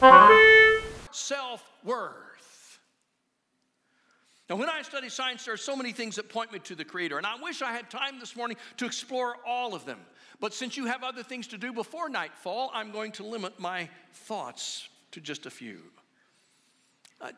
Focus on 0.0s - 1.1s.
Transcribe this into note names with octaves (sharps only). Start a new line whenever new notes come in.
C4
F#3
G#3
A4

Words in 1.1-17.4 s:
self worth? Now, when I study science, there are so many things that point me to the Creator, and I wish I had time this morning to explore all of them. But since you have other things to do before nightfall, I'm going to limit my thoughts to just a few. Uh,